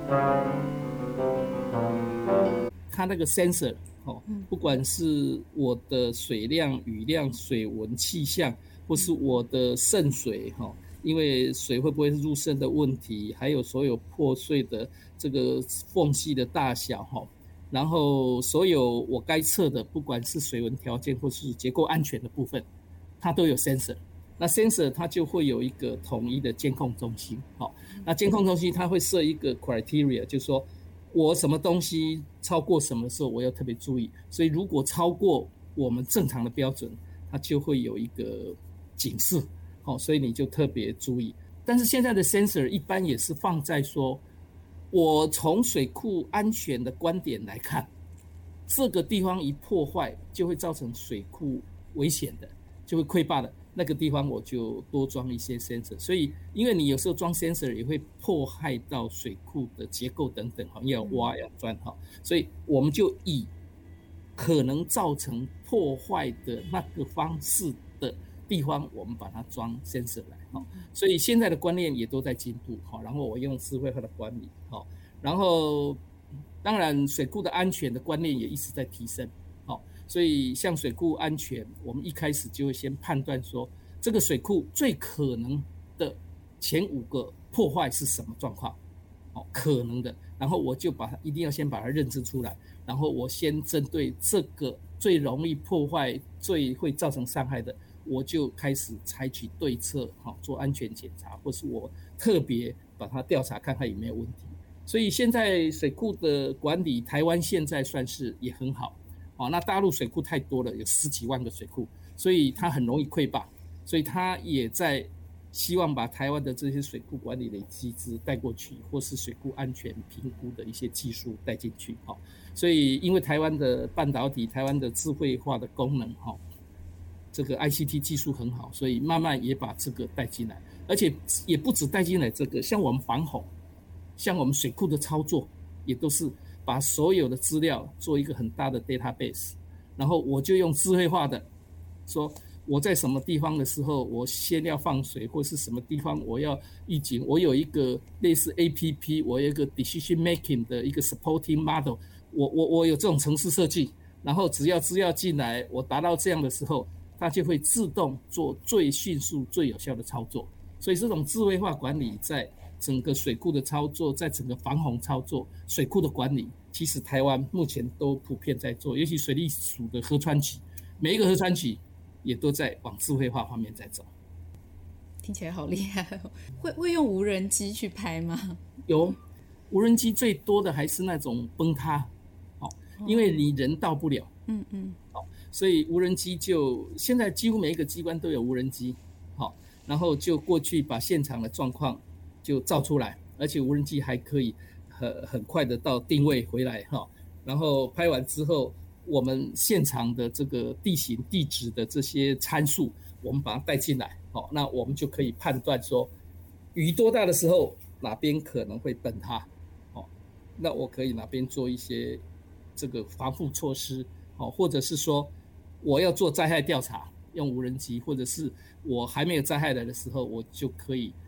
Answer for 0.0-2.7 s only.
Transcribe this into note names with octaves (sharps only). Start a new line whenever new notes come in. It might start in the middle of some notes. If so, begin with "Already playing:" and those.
Already playing: D3 C4 E4
C#3 G3
C4
D3
C4
B2
B2
C3 G3
C4
B2
A#2 B3
A#2
A#2
G2 F#3
B3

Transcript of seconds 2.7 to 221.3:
它那个 sensor 哦，不管是我的水量、雨量、水文、气象，或是我的渗水哈，因为水会不会入渗的问题，还有所有破碎的这个缝隙的大小哈。然后，所有我该测的，不管是水文条件或是结构安全的部分，它都有 sensor。那 sensor 它就会有一个统一的监控中心。好，那监控中心它会设一个 criteria，就是说 我什么东西超过什么时候，我要特别注意。所以如果超过我们正常的标准，它就会有一个警示。好，所以你就特别注意。但是现在的 sensor 一般也是放在说。我从水库安全的观点来看，这个地方一破坏就会造成水库危险的，就会溃坝的那个地方，我就多装一些 sensor。所以，因为你有时候装 sensor 也会破坏到水库的结构等等，哈，要挖要钻哈，所以我们就以 可能造成破坏的那个方式。地方我们把它装 sensor 来哈，所以现在的观念也都在进步哈。然后我用智慧化的管理哈，然后当然水库的安全的观念也一直在提升好，所以像水库安全，我们一开始就会先判断说这个水库最可能的前五个破坏是什么状况，哦，可能的，然后我就把它一定要先把它认知出来，然后我先针对这个最容易破坏、最会造成伤害的。我就开始采取对策，哈，做安全检查，或是我特别把它调查看看有没有问题。所以现在水库的管理，台湾现在算是也很好，哦，那大陆水库太多了，有十几万个水库，所以它很容易溃坝，所以它也在希望把台湾的这些水库管理的机制带过去，或是水库安全评估的一些技术带进去，哈。所以因为台湾的半导体，台湾的智慧化的功能，哈。这个 ICT 技术很好，所以慢慢也把这个带进来，而且 也不止带进来这个，像我们防洪，像我们水库的操作，也都是 把所有的资料做一个很大的 database，然后我就用智慧化的说，我在什么地方的时候，我先要放水，或是什么地方我要预警，我有一个类似 APP，我有一个 decision making 的一个 supporting model，我我我有这种程式设计，然后只要资料进来，我达到这样的时候。它就会自动做最迅速、最有效的操作，所以这种智慧化管理在整个水库的操作，在整个防洪操作、水库的管理，其实台湾目前都普遍在做，尤其水利署的河川局，每一个河川局也都在往智慧化方面在走。听起来好厉害哦！会会用无人机去拍吗？有，无人机最多的还是那种崩塌，哦，因为你人到不了。嗯嗯，好。所以无人机就现在几乎每一个机关都有无人机，好，然后就过去把现场的状况就照出来，而且无人机还可以很很快的到定位回来哈，然后拍完之后，我们现场的这个地形地质的这些参数，我们把它带进来，好，那我们就可以判断说雨多大的时候哪边可能会崩塌，好，那我可以哪边做一些这个防护措施，好，或者是说。我要做灾害调查，用无人机，或者是我还没有灾害来的时候，我就可以